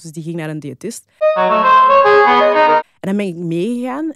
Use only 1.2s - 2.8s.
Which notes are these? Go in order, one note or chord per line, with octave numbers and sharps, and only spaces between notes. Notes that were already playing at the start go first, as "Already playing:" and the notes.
D#5
F#3
A3
C5
C#5
G#4
B3
D#5
D#4
A#4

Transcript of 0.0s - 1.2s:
Dus die ging naar een diëtist.